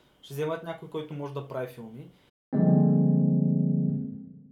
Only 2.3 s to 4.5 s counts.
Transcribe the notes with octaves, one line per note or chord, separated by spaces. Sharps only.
D3 F3 G3 G#3 A#3 C4